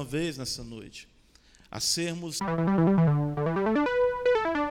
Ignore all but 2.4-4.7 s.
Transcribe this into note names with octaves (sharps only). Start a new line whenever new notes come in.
G3
E3
E3
G3
E3
G3
E3
D3
D3
E3
G3
A3
D4
B4
B4
A4
E4
D4